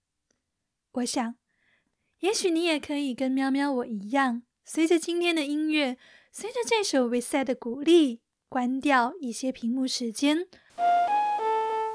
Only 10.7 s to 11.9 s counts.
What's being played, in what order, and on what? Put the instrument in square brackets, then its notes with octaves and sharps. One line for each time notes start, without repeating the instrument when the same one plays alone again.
[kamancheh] F5
G#5
A4